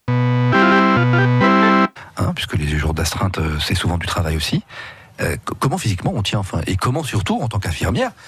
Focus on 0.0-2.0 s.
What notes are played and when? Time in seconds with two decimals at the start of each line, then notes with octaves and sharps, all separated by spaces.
0.08 B2
0.52 G3 C4 E4 G4
0.62 F4
0.72 G4
0.96 B2 F4
1.13 F4
1.18 G4
1.41 G3 C4 E4 B4
1.62 A4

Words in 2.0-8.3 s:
hein, puisque les jours d'astreinte, euh, c'est souvent du travail aussi. Euh, comment physiquement on tient enfin Et comment surtout, en tant qu'infirmière,